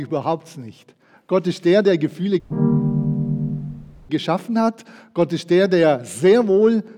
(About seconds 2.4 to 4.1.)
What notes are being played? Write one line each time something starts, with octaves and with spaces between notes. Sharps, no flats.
D3 D#3 G3 A#3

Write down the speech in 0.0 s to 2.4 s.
ich überhaupt nicht. Gott ist der, der Gefühle